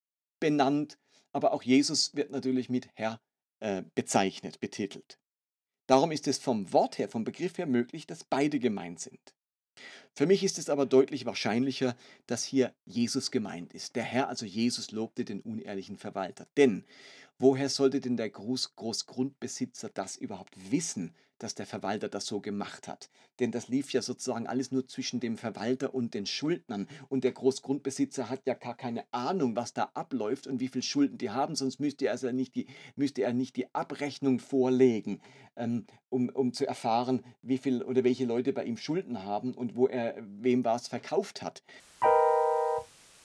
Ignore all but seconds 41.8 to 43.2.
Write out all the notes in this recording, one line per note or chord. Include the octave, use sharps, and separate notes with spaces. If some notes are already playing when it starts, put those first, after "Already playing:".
A#4 B4 D#5 G5 A#5 B5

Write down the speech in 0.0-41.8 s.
benannt, aber auch Jesus wird natürlich mit Herr äh, bezeichnet, betitelt. Darum ist es vom Wort her, vom Begriff her möglich, dass beide gemeint sind. Für mich ist es aber deutlich wahrscheinlicher, dass hier Jesus gemeint ist. Der Herr, also Jesus, lobte den unehrlichen Verwalter. Denn woher sollte denn der Groß Großgrundbesitzer das überhaupt wissen, dass der Verwalter das so gemacht hat? Denn das lief ja sozusagen alles nur zwischen dem Verwalter und den Schuldnern. Und der Großgrundbesitzer hat ja gar keine Ahnung, was da abläuft und wie viel Schulden die haben, sonst müsste er, also nicht, die, müsste er nicht die Abrechnung vorlegen, ähm, um, um zu erfahren, wie viel oder welche Leute bei ihm Schulden haben und wo er wem was verkauft hat.